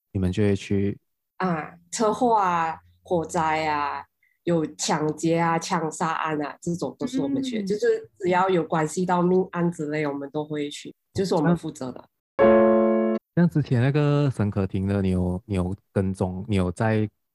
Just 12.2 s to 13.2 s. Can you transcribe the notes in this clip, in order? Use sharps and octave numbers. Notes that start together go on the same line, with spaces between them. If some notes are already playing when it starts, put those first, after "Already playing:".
A3 F4 A4 C#5